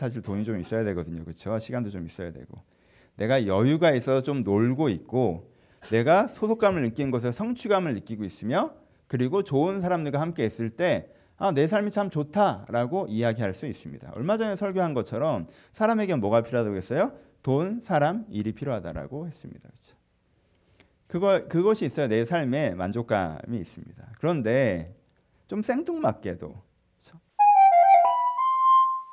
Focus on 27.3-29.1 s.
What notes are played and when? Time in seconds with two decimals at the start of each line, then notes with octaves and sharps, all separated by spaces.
27.39 G#5
27.55 G5
27.71 F5
27.83 G5
27.94 F5
28.05 B5
28.37 C6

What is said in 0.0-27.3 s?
사실 돈이 좀 있어야 되거든요. 그렇죠? 시간도 좀 있어야 되고. 내가 여유가 있어서 좀 놀고 있고 내가 소속감을 느끼는 것에 성취감을 느끼고 있으며 그리고 좋은 사람들과 함께 있을 때 아, 내 삶이 참 좋다라고 이야기할 수 있습니다. 얼마 전에 설교한 것처럼 사람에게 뭐가 필요하다고 했어요? 돈, 사람, 일이 필요하다라고 했습니다. 그렇죠? 그거 그것이 있어야 내 삶에 만족감이 있습니다. 그런데 좀 생뚱맞게도